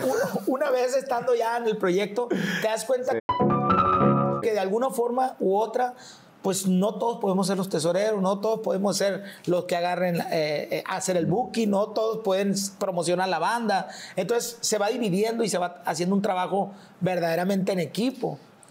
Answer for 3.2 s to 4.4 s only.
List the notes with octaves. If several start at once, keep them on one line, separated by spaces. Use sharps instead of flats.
B5
C#3 F3 G#3 B3
D6
F#2 E6
D#6
D6
D#6
C#3 F3 G#3 B3